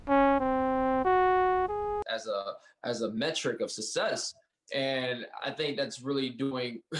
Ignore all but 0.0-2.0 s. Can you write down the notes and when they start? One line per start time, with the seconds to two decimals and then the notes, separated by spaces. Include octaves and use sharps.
0.09 C#4
0.40 C4
1.05 F#4
1.68 G#4